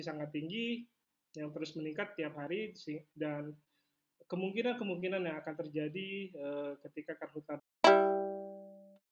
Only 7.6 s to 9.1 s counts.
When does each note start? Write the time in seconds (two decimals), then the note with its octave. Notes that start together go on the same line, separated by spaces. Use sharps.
7.84 G3 E4